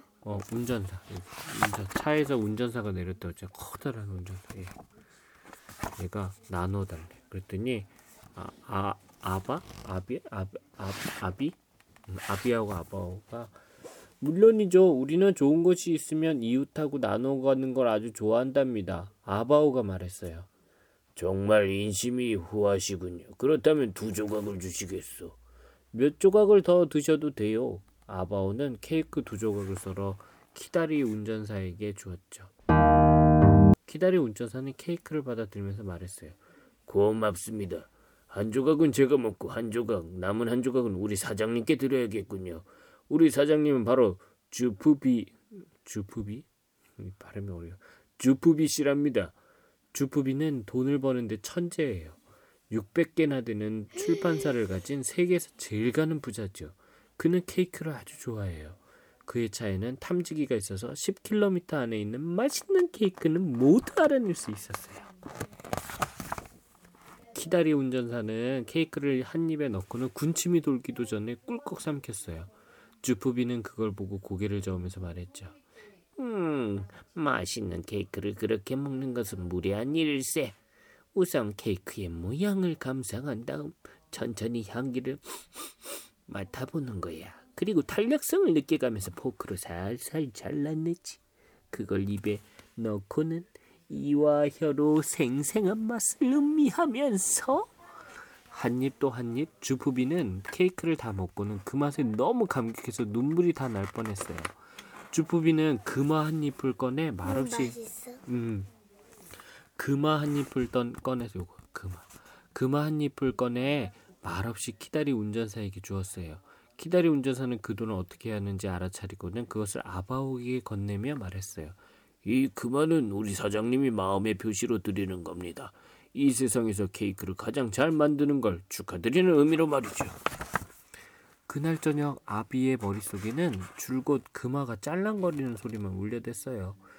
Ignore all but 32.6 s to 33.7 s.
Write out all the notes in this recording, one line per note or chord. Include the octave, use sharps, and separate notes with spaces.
D#2
G2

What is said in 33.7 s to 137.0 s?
키다리 운전사는 케이크를 받아 들면서 말했어요. 고맙습니다. 한 조각은 제가 먹고 한 조각, 남은 한 조각은 우리 사장님께 드려야겠군요. 우리 사장님은 바로 주푸비? 이 발음이 어려워. 주푸비 씨랍니다. 주푸비는 돈을 버는데 천재예요. 600개나 되는 출판사를 가진 세계에서 제일 가는 부자죠. 그는 케이크를 아주 좋아해요. 그의 차에는 탐지기가 있어서 10km 안에 있는 맛있는 케이크는 모두 알아낼 수 있었어요. 키다리 운전사는 케이크를 한 입에 넣고는 군침이 돌기도 전에 꿀꺽 삼켰어요. 주푸비는 그걸 보고 고개를 저으면서 말했죠. 음, 맛있는 케이크를 그렇게 먹는 것은 무례한 일일세. 우선 케이크의 모양을 감상한 다음 천천히 향기를 맡아보는 거야. 그리고 탄력성을 느껴가면서 포크로 살살 잘라내지. 그걸 입에 넣고는 이와 혀로 생생한 맛을 음미하면서 한 입 또 한 입 주푸비는 케이크를 다 먹고는 그 맛에 너무 감격해서 눈물이 다 날 뻔했어요. 주푸비는 금화 한 입을 꺼내 말없이. 음 금화 한 입을 던 꺼내서 요거 금화 금화 한 입을 꺼내 말없이 키다리 운전사에게 주었어요. 키다리 운전사는 그 돈을 어떻게 하는지 알아차리고는 그것을 아바오에게 건네며 말했어요. 이 금화는 우리 사장님이 마음의 표시로 드리는 겁니다. 이 세상에서 케이크를 가장 잘 만드는 걸 축하드리는 의미로 말이죠. 그날 저녁 아비의 머릿속에는 줄곧 금화가 짤랑거리는 소리만 울려댔어요.